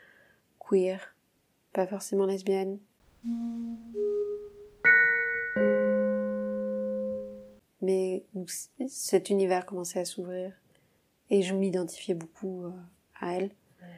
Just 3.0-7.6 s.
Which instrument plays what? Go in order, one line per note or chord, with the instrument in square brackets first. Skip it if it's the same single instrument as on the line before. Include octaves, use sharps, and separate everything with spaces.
[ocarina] A#3
G#4
[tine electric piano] A#4 [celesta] F#6 A#6 C#7 [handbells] B6
[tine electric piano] G#3 G#4 [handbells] C5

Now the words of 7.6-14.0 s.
mais où cet univers commençait à s'ouvrir et je m'identifiais beaucoup euh, à elle.